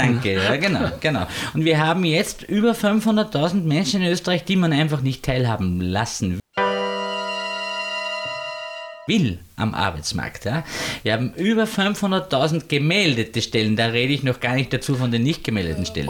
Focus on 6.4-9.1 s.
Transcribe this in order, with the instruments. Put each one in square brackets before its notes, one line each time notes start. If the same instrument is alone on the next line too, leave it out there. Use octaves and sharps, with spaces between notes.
[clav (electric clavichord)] G3 B4 G5 [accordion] D#5 E5 [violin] B5 F6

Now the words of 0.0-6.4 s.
Danke, ja, genau, genau. Und wir haben jetzt über 500.000 Menschen in Österreich, die man einfach nicht teilhaben lassen